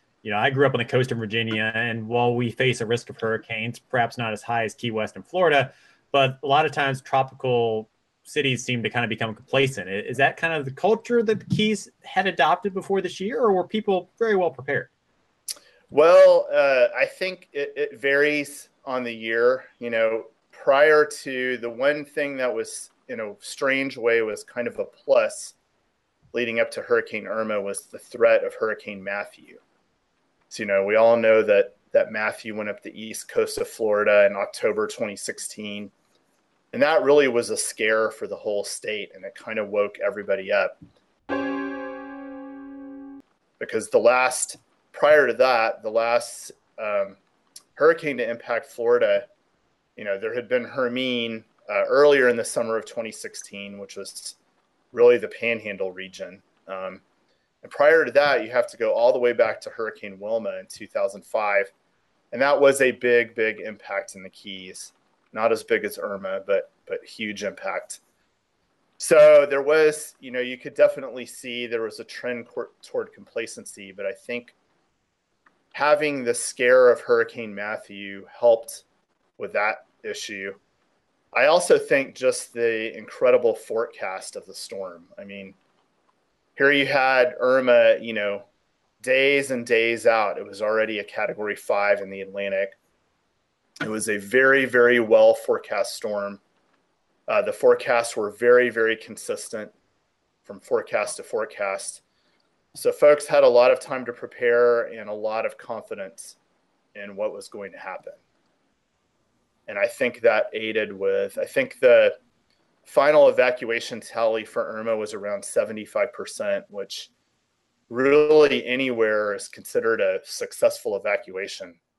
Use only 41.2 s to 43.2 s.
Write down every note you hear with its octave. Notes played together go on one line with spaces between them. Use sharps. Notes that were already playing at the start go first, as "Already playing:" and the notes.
C#4 G4 C5 C#5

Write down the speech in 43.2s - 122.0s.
because the last, prior to that, the last um, hurricane to impact Florida, you know, there had been Hermine uh, earlier in the summer of 2016, which was really the panhandle region. Um, and prior to that, you have to go all the way back to Hurricane Wilma in 2005. And that was a big, big impact in the Keys. Not as big as Irma, but but huge impact. So there was, you know, you could definitely see there was a trend toward complacency, but I think having the scare of Hurricane Matthew helped with that issue. I also think just the incredible forecast of the storm. I mean, here you had Irma, you know, days and days out. It was already a category five in the Atlantic. It was a very, very well forecast storm. Uh, the forecasts were very, very consistent from forecast to forecast. So folks had a lot of time to prepare and a lot of confidence in what was going to happen. And I think that aided with, I think the final evacuation tally for Irma was around 75%, which really anywhere is considered a successful evacuation